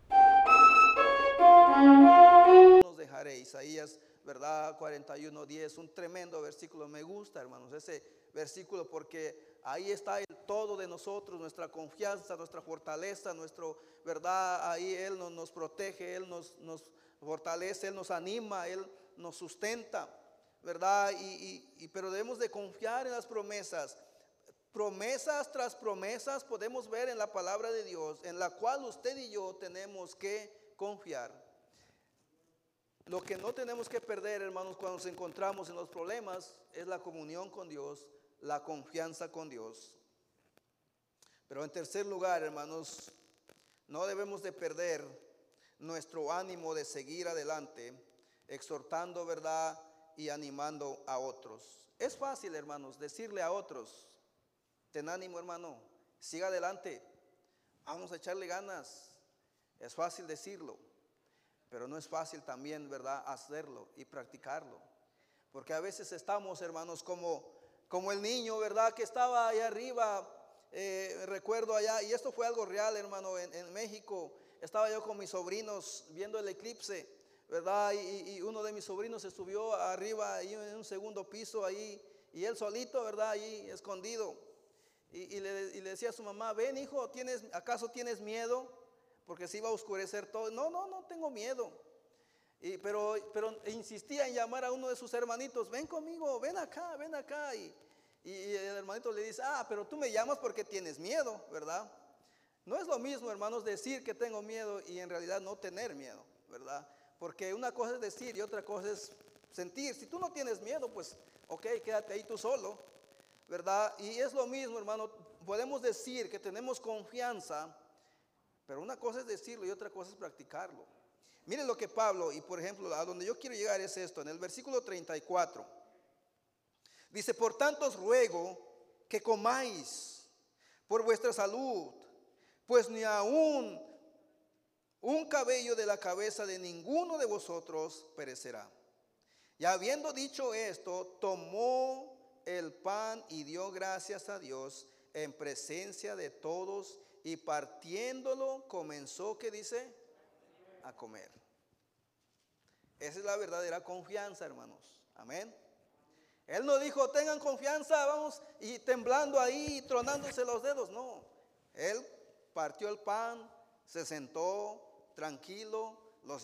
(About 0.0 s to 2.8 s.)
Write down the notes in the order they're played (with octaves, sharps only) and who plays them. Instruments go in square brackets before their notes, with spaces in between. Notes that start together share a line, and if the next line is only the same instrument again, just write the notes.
[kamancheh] G5
E6
C#5
F4
C#4
F4
F#4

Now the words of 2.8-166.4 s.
nos dejaré. Isaías, ¿verdad? 41, 10, un tremendo versículo. Me gusta, hermanos, ese versículo porque ahí está el todo de nosotros, nuestra confianza, nuestra fortaleza, nuestro, ¿verdad? Ahí Él nos, protege, Él nos, fortalece, Él nos anima, Él nos sustenta, ¿verdad? Y, pero debemos de confiar en las promesas. Promesas tras promesas podemos ver en la palabra de Dios, en la cual usted y yo tenemos que confiar. Lo que no tenemos que perder, hermanos, cuando nos encontramos en los problemas es la comunión con Dios, la confianza con Dios. Pero en tercer lugar, hermanos, no debemos de perder nuestro ánimo de seguir adelante, exhortando verdad y animando a otros. Es fácil, hermanos, decirle a otros, ten ánimo, hermano, siga adelante, vamos a echarle ganas. Es fácil decirlo, pero no es fácil también, ¿verdad?, hacerlo y practicarlo. Porque a veces estamos, hermanos, como como el niño, ¿verdad? Que estaba ahí arriba, eh, recuerdo allá, y esto fue algo real, hermano, en, México. Estaba yo con mis sobrinos viendo el eclipse, ¿verdad? Y, uno de mis sobrinos se subió arriba, ahí en un segundo piso, ahí, y él solito, ¿verdad? Ahí escondido. Y, le, decía a su mamá, ven hijo, ¿tienes, ¿acaso tienes miedo? Porque se iba a oscurecer todo. No, no, no tengo miedo. Pero, insistía en llamar a uno de sus hermanitos, ven conmigo, ven acá, ven acá. Y, y, el hermanito le dice, ah, pero tú me llamas porque tienes miedo, ¿verdad? No es lo mismo, hermanos, decir que tengo miedo y en realidad no tener miedo, ¿verdad? Porque una cosa es decir y otra cosa es sentir. Si tú no tienes miedo, pues, ok, quédate ahí tú solo, ¿verdad? Y es lo mismo, hermano, podemos decir que tenemos confianza, pero una cosa es decirlo y otra cosa es practicarlo. Miren lo que Pablo, y por ejemplo, a donde yo quiero llegar es esto, en el versículo 34. Dice, por tanto os ruego que comáis por vuestra salud, pues ni aún un cabello de la cabeza de ninguno de vosotros perecerá. Y habiendo dicho esto, tomó el pan y dio gracias a Dios en presencia de todos y partiéndolo comenzó, ¿qué dice? Comer. Esa es la verdadera confianza, hermanos. Amén. Él no dijo, tengan confianza, vamos, y temblando ahí, tronándose los dedos. No, él partió el pan, se sentó tranquilo, los